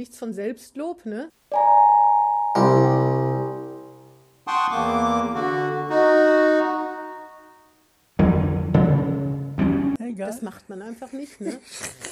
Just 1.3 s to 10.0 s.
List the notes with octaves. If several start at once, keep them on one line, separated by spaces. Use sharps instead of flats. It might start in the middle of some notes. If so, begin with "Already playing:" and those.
D5 G#5 A#5
C2 G3
F#5 G5 A5 C6 C#6 D#6
E2 A#3 D6
D3 F#4
D#4 F#4
F2 D3 E3 F#3
C#3
D2 G3 A#3 C#4